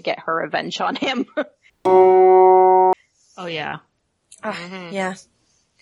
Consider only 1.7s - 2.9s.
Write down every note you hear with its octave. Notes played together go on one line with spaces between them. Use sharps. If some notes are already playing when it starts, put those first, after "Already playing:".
F#3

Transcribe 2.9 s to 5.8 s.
oh yeah. Ah, Yeah.